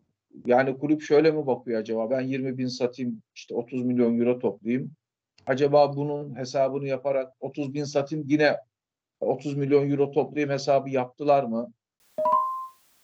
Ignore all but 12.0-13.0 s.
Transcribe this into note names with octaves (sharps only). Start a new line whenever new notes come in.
D#5
B5
C6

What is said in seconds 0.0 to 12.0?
yani kulüp şöyle mi bakıyor acaba? Ben 20 bin satayım, işte 30 milyon euro toplayayım. Acaba bunun hesabını yaparak 30 bin satayım yine 30 milyon euro toplayayım hesabı yaptılar mı?